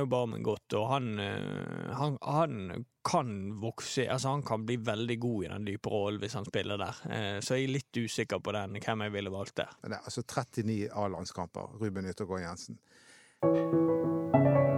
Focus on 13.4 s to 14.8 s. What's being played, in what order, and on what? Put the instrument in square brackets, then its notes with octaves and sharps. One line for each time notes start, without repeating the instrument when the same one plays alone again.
[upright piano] E3 C#5
E3
B4
E3
C#3 E5
D5
C#5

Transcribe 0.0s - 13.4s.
jo Barmen godt, og han, eh, han, han kan vokse Altså, han kan bli veldig god i den dype rollen hvis han spiller der. Eh, så jeg er litt usikker på den, hvem jeg ville valgt der. Det er altså 39 A-landskamper, Ruben Yttergård Jensen.